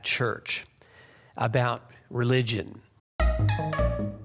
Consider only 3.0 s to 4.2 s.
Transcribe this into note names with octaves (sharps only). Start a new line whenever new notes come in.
A#1 D#5
G#2
G#5
D#3
C#5
A#1 D5
G#2